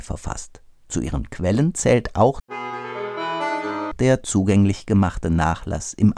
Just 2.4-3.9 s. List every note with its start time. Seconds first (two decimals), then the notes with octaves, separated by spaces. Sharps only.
2.49 B2 G#4
2.72 B2
2.83 A4
2.94 G#3
3.17 E3 E4
3.40 D4
3.51 D#4
3.63 G#2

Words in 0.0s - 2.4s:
verfasst. Zu ihren Quellen zählt auch